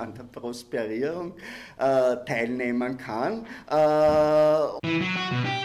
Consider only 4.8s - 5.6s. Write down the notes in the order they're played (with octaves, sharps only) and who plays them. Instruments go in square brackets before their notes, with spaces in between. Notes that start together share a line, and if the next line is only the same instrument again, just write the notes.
[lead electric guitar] E3
F#3
F#4
B2
G4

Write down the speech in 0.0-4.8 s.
an der Prosperierung äh, teilnehmen kann äh,